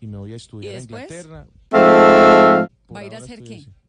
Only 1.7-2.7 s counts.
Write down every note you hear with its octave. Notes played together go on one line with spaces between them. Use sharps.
G#2 F3 A3 C4 E5 F5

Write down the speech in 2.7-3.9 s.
¿Va a ir a hacer qué?